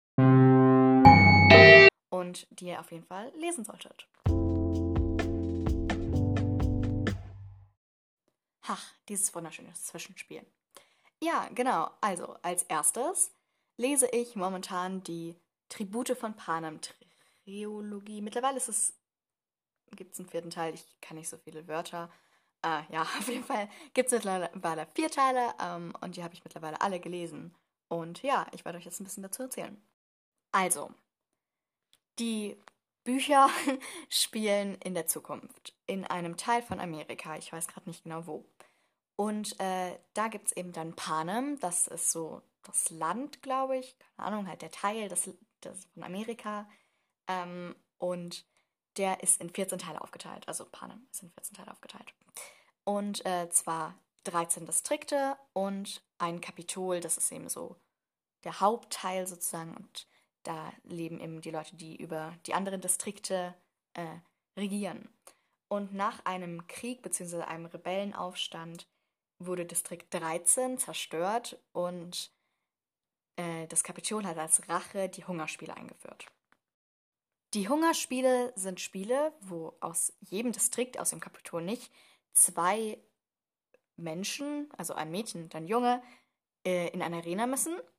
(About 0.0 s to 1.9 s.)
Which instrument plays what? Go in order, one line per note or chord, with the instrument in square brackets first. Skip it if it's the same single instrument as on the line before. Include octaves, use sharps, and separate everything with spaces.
[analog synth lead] C3
[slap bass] G2 D#3 E3 [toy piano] G#5 [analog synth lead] C#7
[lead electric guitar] G4 [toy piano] A#4 E5